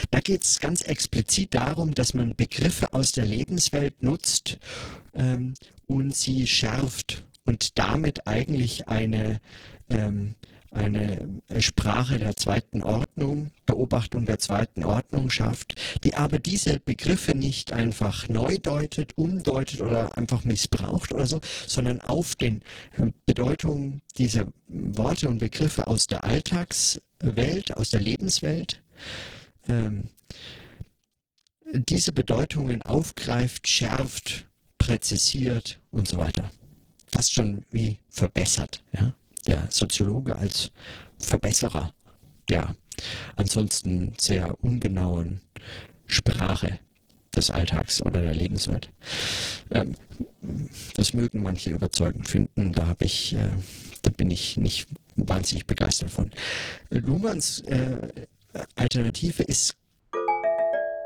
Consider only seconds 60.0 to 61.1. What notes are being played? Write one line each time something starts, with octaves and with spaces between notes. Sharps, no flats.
F4 A4 C5 D6
G#5
E5
E5
D5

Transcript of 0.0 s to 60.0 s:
Da geht es ganz explizit darum, dass man Begriffe aus der Lebenswelt nutzt ähm, und sie schärft und damit eigentlich eine, ähm, eine Sprache der zweiten Ordnung, Beobachtung der zweiten Ordnung schafft, die aber diese Begriffe nicht einfach neu deutet, umdeutet oder einfach missbraucht oder so, sondern auf den ähm, Bedeutungen dieser Worte und Begriffe aus der Alltagswelt, aus der Lebenswelt, ähm, diese Bedeutungen aufgreift, schärft, präzisiert und so weiter fast schon wie verbessert. Ja? Der Soziologe als Verbesserer der ansonsten sehr ungenauen Sprache des Alltags oder der Lebenswelt. Ähm, das mögen manche überzeugend finden, da habe ich, äh, da bin ich nicht wahnsinnig begeistert von. Luhmanns äh, Alternative ist